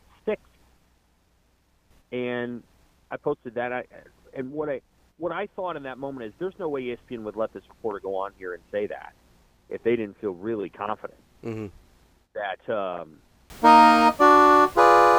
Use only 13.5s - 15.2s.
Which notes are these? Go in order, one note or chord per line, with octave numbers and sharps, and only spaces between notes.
A#3 D#4 A#4 D#5
D4 F#4 D5
F4 G#4 B4 D5